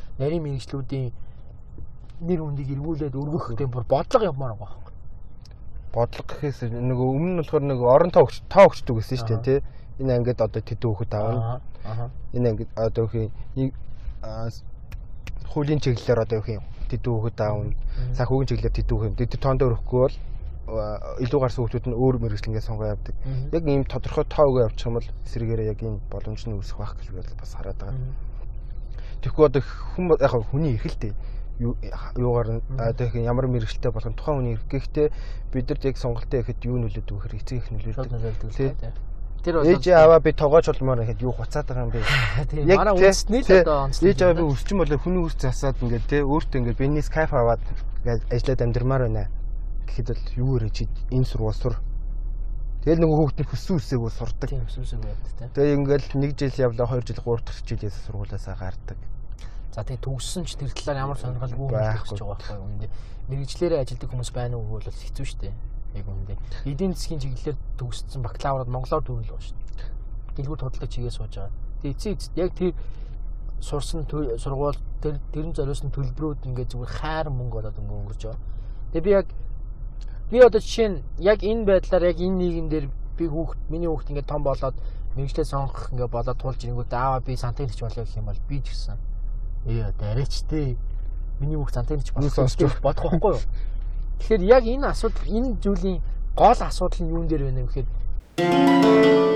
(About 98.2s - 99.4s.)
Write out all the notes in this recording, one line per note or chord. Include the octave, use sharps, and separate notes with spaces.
F3
C#4
B5
A3
D4